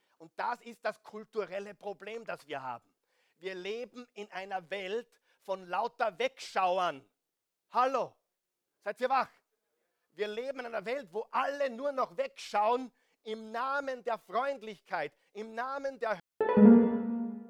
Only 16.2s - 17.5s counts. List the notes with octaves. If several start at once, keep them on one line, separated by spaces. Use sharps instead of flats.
A4
B4
G#3
A#3